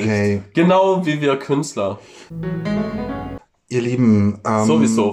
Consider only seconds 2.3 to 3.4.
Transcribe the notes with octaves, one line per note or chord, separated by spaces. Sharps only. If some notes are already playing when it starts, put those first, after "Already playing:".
Already playing: A1 A2 E3
F#3
G#1 F#2 C#3 G#3
A3
B3
C#4